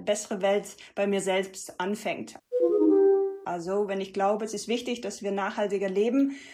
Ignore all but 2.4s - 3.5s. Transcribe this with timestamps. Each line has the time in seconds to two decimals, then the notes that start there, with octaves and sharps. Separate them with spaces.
2.52 B4
2.61 F4
2.70 G#4
2.79 D#4
2.88 G4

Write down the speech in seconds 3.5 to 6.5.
Also wenn ich glaube, es ist wichtig, dass wir nachhaltiger leben,